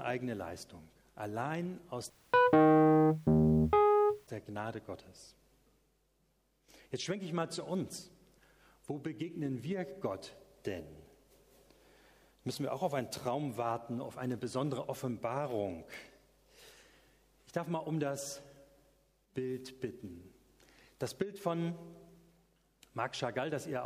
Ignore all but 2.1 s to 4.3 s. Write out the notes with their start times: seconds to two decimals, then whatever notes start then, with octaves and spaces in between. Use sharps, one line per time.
2.34 B4
2.53 D#3
3.27 D#2
3.73 G#4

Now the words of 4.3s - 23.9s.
der Gnade Gottes. Jetzt schwenke ich mal zu uns. Wo begegnen wir Gott denn? Müssen wir auch auf einen Traum warten, auf eine besondere Offenbarung? Ich darf mal um das Bild bitten. Das Bild von Marc Chagall, das ihr